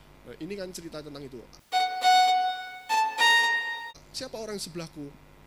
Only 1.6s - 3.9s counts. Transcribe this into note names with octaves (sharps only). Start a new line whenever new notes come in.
F#5
F#5
A5
A#5